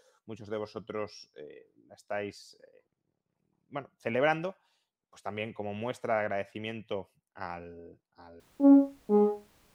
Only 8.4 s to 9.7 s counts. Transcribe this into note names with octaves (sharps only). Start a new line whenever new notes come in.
C#4
G#3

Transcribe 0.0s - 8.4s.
muchos de vosotros eh, la estáis, eh, bueno, celebrando pues también como muestra de agradecimiento al,